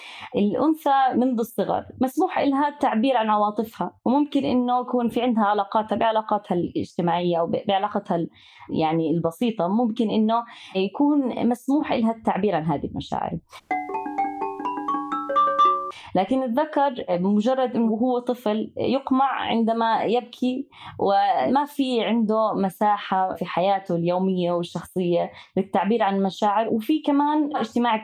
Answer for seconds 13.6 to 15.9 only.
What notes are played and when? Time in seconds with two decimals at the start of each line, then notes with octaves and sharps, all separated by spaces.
13.71 D4 F#5
13.89 G4
13.94 A5
14.06 D4
14.18 G5
14.24 D4
14.41 G4 A5
14.60 D4
14.65 B5
14.77 D4
14.88 C#6
14.94 D4
15.12 D4 E6
15.29 C#5
15.36 D6
15.47 C#5
15.59 D6
15.65 F#4